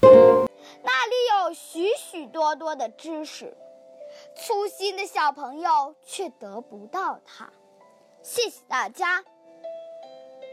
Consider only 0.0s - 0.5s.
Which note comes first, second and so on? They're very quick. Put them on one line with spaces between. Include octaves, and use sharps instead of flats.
C5 G#4 D4 F#4 A#3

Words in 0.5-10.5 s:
那里有许许多多的知识，粗心的小朋友却得不到它。谢谢大家。